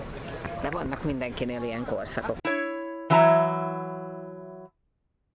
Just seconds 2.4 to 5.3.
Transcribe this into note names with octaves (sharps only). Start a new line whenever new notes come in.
E4 C#5
E3 F#3 E4 E5 A5 A#5